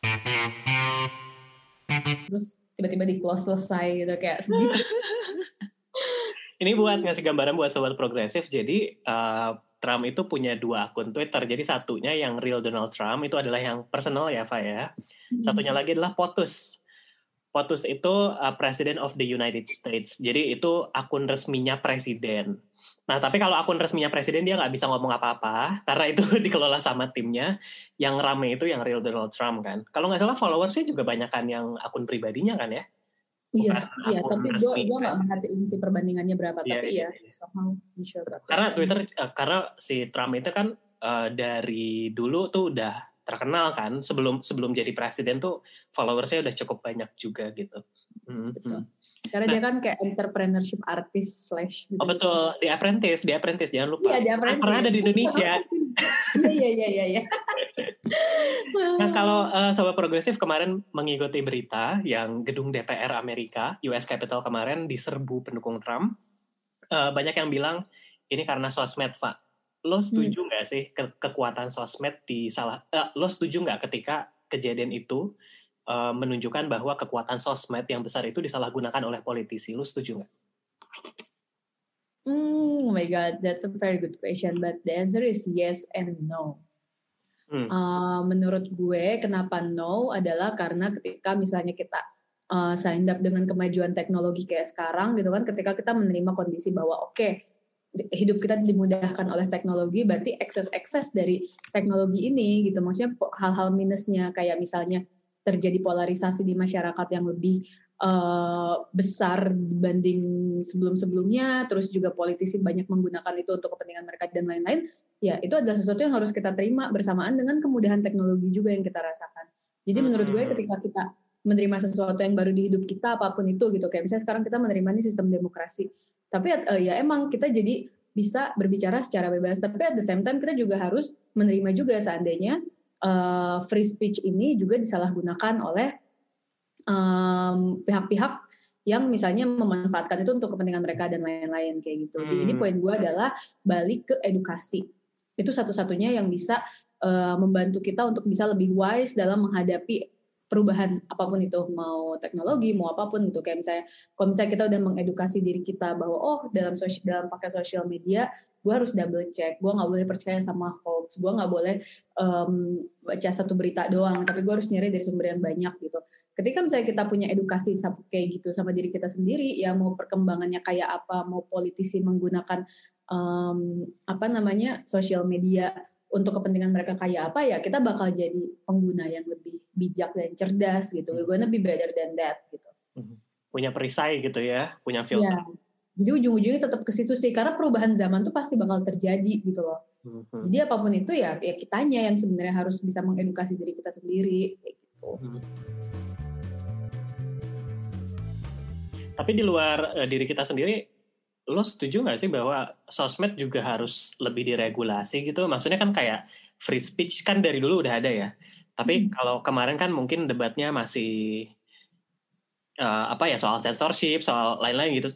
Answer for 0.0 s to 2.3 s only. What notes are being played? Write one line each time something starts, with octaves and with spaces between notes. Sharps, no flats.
A2
B2
A#2
C3
D3
D3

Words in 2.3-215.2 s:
Terus tiba-tiba di close selesai gitu kayak sedih. Ini buat ngasih gambaran buat sobat progresif. Jadi uh, Trump itu punya dua akun Twitter. Jadi satunya yang real Donald Trump itu adalah yang personal ya, Pak ya. Hmm. Satunya lagi adalah POTUS. POTUS itu uh, President of the United States. Jadi itu akun resminya presiden. Nah, tapi kalau akun resminya presiden dia nggak bisa ngomong apa-apa karena itu dikelola sama timnya. Yang rame itu yang real Donald Trump kan. Kalau nggak salah followersnya juga banyak kan yang akun pribadinya kan ya. Iya, iya, tapi gue gue nggak merhatiin si perbandingannya berapa, yeah, tapi yeah, ya yeah. somehow sure Karena Twitter, uh, karena si Trump itu kan uh, dari dulu tuh udah terkenal kan, sebelum sebelum jadi presiden tuh followersnya udah cukup banyak juga gitu. Hmm, betul. Hmm. Karena nah, dia kan kayak entrepreneurship artist slash gitu. Oh betul, di Apprentice, di Apprentice jangan lupa. Iya, di Apprentice. Pernah ada di Indonesia. Iya, iya, iya, iya. nah kalau uh, sobat progresif kemarin mengikuti berita yang gedung DPR Amerika, US Capitol kemarin diserbu pendukung Trump, uh, banyak yang bilang ini karena sosmed, Pak. Lo setuju hmm. nggak hmm. sih ke kekuatan sosmed di salah? Uh, lo setuju nggak ketika kejadian itu uh, menunjukkan bahwa kekuatan sosmed yang besar itu disalahgunakan oleh politisi. Lu setuju nggak? Mm, oh my god, that's a very good question, but the answer is yes and no. Hmm. Uh, menurut gue, kenapa no adalah karena ketika misalnya kita uh, signed up dengan kemajuan teknologi kayak sekarang, gitu kan, ketika kita menerima kondisi bahwa oke, okay, hidup kita dimudahkan oleh teknologi, berarti akses-akses dari teknologi ini, gitu, maksudnya hal-hal minusnya kayak misalnya terjadi polarisasi di masyarakat yang lebih uh, besar dibanding sebelum-sebelumnya, terus juga politisi banyak menggunakan itu untuk kepentingan mereka dan lain-lain, ya itu adalah sesuatu yang harus kita terima bersamaan dengan kemudahan teknologi juga yang kita rasakan. Jadi menurut gue hmm. ketika kita menerima sesuatu yang baru di hidup kita apa pun itu gitu, kayak misalnya sekarang kita menerima ini sistem demokrasi, tapi uh, ya emang kita jadi bisa berbicara secara bebas, tapi at the same time kita juga harus menerima juga seandainya uh, free speech ini juga disalahgunakan oleh pihak-pihak um, yang misalnya memanfaatkan itu untuk kepentingan mereka dan lain-lain kayak gitu. Hmm. Jadi poin gue adalah balik ke edukasi. Itu satu-satunya yang bisa uh, membantu kita untuk bisa lebih wise dalam menghadapi perubahan apa pun itu mau teknologi mau apa pun gitu kayak misalnya kalau misalnya kita udah mengedukasi diri kita bahwa oh dalam sosial dalam pakai sosial media gue harus double check gue nggak boleh percaya sama hoax gue nggak boleh um, baca satu berita doang tapi gue harus nyari dari sumber yang banyak gitu ketika misalnya kita punya edukasi kayak gitu sama diri kita sendiri ya mau perkembangannya kayak apa mau politisi menggunakan um, apa namanya sosial media untuk kepentingan mereka kayak apa ya kita bakal jadi pengguna yang lebih bijak dan cerdas gitu. We're gonna be better than that gitu. Hmm. Punya perisai gitu ya, punya filter. Ya. Jadi ujung-ujungnya tetap ke situ sih karena perubahan zaman tuh pasti bakal terjadi gitu loh. Hmm. Jadi apa pun itu ya ya kitanya yang sebenarnya harus bisa mengedukasi diri kita sendiri kayak gitu. Hmm. Tapi di luar uh, diri kita sendiri lo setuju nggak sih bahwa sosmed juga harus lebih diregulasi gitu? Maksudnya kan kayak free speech kan dari dulu udah ada ya. Tapi hmm. kalau kemarin kan mungkin debatnya masih uh, apa ya soal censorship, soal lain-lain gitu.